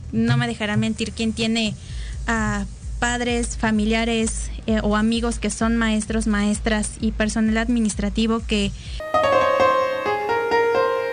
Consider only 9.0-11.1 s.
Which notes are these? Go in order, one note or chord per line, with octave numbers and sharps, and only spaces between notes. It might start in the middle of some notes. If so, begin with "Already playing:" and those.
Already playing: D#5
D#5
C#5
C5
C#5
C5
G#4
A#4
A#4
C5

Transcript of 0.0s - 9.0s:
no me dejará mentir quien tiene a padres, familiares eh, o amigos que son maestros, maestras y personal administrativo que